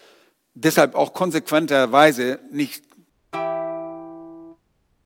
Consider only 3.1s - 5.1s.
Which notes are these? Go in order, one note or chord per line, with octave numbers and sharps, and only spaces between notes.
E3 E4 G4 E5 G5